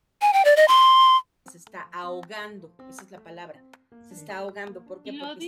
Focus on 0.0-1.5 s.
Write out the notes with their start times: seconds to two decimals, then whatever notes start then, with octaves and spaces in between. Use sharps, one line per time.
0.22 G#5
0.33 G5
0.45 D5
0.57 D#5
0.68 C6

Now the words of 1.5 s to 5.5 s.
se está ahogando, esa es la palabra. Se está ahogando. ¿Por qué? Porque